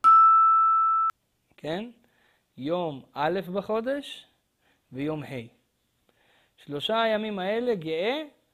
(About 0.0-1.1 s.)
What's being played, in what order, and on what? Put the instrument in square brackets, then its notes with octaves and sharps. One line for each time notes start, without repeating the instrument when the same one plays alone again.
[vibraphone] E6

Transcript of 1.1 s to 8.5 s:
כן? יום א' בחודש ויום ה'. שלושה הימים האלה, גאה,